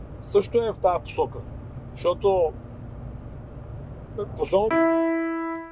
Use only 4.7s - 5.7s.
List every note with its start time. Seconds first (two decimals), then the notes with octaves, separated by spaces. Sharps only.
4.71 E4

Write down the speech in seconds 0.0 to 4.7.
също е в тази посока. Защото, особено